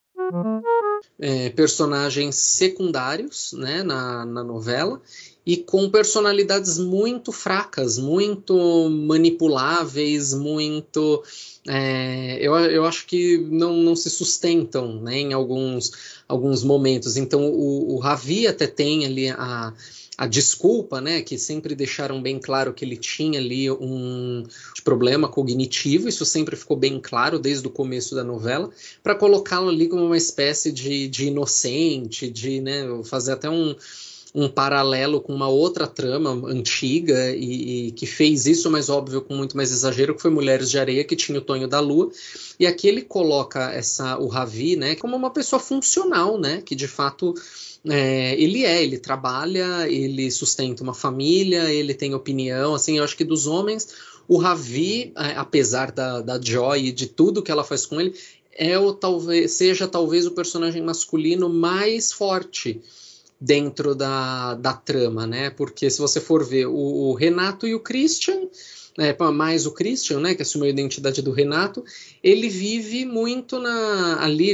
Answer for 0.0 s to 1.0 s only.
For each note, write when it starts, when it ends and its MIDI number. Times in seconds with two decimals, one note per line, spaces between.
0.18 0.29 66
0.31 0.43 53
0.43 0.57 57
0.63 0.81 70
0.82 0.95 68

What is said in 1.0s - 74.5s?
é, personagens secundários né, na, na novela e com personalidades muito fracas, muito manipuláveis, muito. É, eu, eu acho que não, não se sustentam né, em alguns, alguns momentos. Então, o, o Ravi até tem ali a a desculpa, né, que sempre deixaram bem claro que ele tinha ali um problema cognitivo, isso sempre ficou bem claro desde o começo da novela, para colocá-lo ali como uma espécie de, de inocente, de né, fazer até um, um paralelo com uma outra trama antiga e, e, que fez isso, mas óbvio com muito mais exagero, que foi Mulheres de Areia, que tinha o Tonho da Lua. E aqui ele coloca essa o Ravi, né, como uma pessoa funcional, né, que de fato é, ele é, ele trabalha, ele sustenta uma família, ele tem opinião, assim, eu acho que dos homens, o Ravi, é, apesar da, da Joy e de tudo que ela faz com ele, é o talvez seja talvez o personagem masculino mais forte dentro da, da trama, né? Porque se você for ver o, o Renato e o Christian, é, mais o Christian, né, que assumiu a identidade do Renato, ele vive muito na, ali,